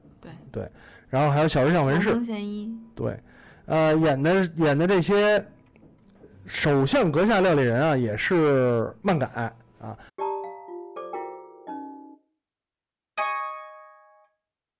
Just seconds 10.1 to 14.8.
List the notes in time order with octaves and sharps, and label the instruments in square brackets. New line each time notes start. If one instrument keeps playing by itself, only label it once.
[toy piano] G4 D5 D#5 A5 A#5 D#6
F5
F4
A4 C5 D5 D6
E4 F#4 G#4 A#4 G5
C#4 D#4 D#5
[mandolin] D#5 G#5 C#6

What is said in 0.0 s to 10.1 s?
对对，然后还有小日向文世，贤一，对，呃，演的演的这些首相阁下料理人啊，也是漫改啊。